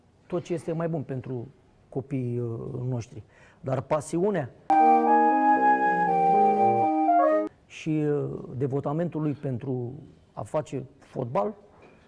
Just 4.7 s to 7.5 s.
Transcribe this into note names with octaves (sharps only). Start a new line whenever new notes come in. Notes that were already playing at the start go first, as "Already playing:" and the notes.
Already playing: D#4 G5
A#3
D#4 G#5
C4
C2
F3
D#2 G5
G#3
A#2
D#4
D#4 F5
C#5
D#5
G#3